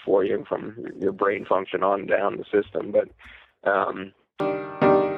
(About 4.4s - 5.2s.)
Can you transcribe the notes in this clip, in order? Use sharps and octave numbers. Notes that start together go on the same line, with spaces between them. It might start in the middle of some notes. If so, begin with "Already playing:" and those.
Already playing: D#3 G3 D4
D#3 G3 D4